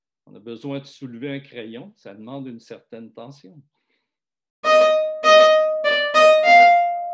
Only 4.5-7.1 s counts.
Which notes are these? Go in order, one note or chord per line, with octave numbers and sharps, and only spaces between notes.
D#5
D#5
D5
D#5
F5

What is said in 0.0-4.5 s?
On a besoin de soulever un crayon, ça demande une certaine tension.